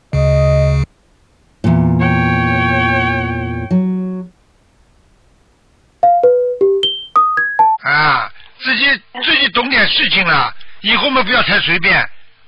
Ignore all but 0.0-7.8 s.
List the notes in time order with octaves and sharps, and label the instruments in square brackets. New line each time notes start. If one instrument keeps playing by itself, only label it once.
[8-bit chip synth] D2 C#3 [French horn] D#5
[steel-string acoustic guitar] E2 A#2
[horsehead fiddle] C#5 G5
[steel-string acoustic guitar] F#3
[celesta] F5
B4
G4
G7
D#6
G#6
A5